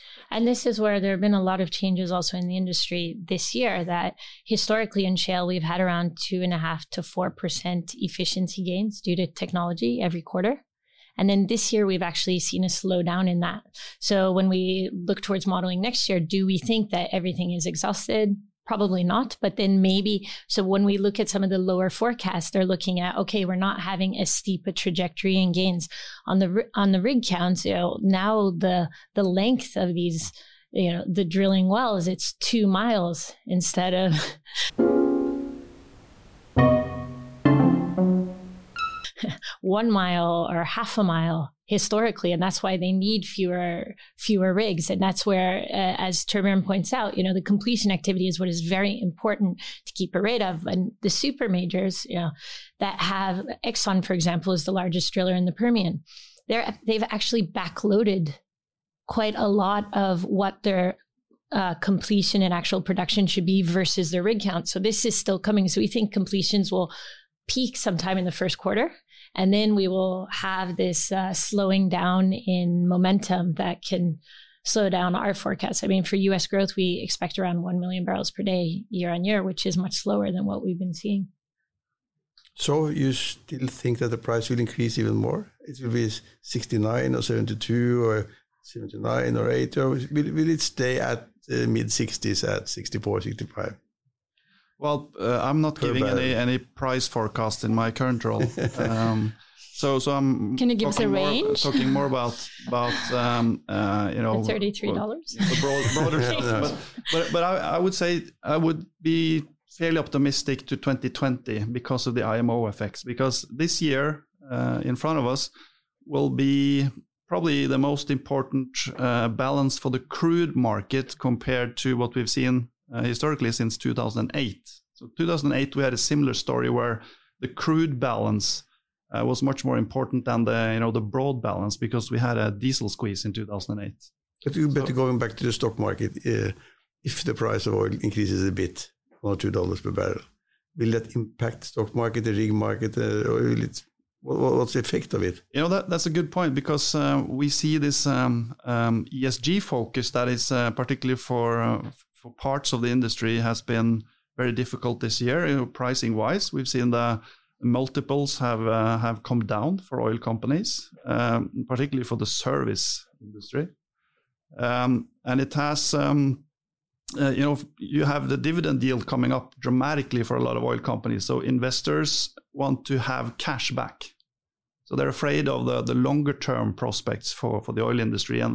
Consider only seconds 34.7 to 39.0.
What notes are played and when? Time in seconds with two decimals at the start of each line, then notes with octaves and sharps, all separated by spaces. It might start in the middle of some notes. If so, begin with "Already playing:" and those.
34.78 B3 C#4 F4 G4 G#4
36.56 F2 C3 B3 D#5 C#6
37.45 C#3 A3 C#4 D4 A5 C6
37.60 F3 C4
37.98 F#3
38.76 E6 F6